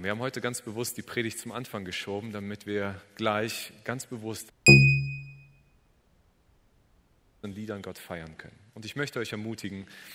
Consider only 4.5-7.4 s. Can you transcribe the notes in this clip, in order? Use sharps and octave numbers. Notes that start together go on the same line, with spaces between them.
C#2 D#7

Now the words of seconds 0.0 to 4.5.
Wir haben heute ganz bewusst die Predigt zum Anfang geschoben, damit wir gleich ganz bewusst